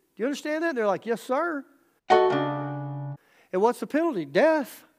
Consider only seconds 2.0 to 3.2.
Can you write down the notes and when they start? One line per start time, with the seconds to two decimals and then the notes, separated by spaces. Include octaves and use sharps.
2.10 F#4 A4 D#5 F#5
2.30 C#3 D4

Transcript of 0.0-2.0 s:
you understand that? And they're like, Yes, sir.